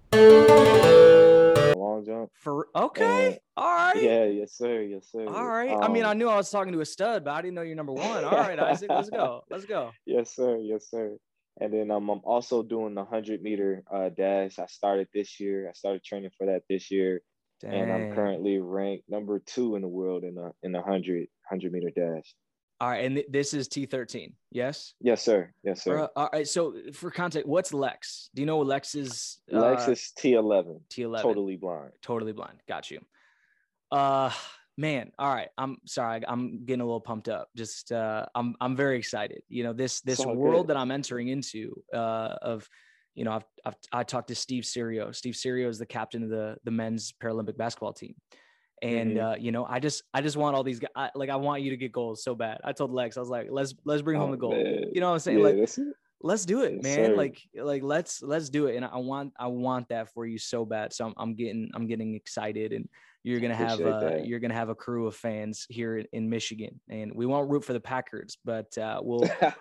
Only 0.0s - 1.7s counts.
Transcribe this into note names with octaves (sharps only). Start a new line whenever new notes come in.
A3
D4
D4
C#4
A3
G3
E3
D3